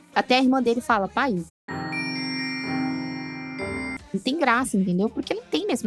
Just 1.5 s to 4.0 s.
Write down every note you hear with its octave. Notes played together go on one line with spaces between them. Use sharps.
F2 C3 D#3 A#6
D7
C7
A#6
F2 C3 D#3
D2 C3 G3 C7